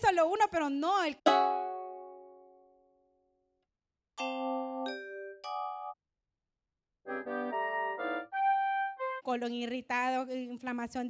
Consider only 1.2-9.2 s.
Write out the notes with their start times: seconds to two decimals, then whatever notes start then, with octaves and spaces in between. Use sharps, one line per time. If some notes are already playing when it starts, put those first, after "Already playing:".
1.26 C#4 F#4 G#4 E5 F#5
4.18 C4 C5 F5 G5 A5 D6
4.86 G4 D5
5.44 D5 F#5 G#5 D6 D#6
7.06 C#2 G2 C4 G4 G#4 G5
7.25 G2 B3 G4
7.51 G3 A3 G4 A#5
7.98 A2 B3 D#4 E4 D5 F5
8.33 G5
8.99 C5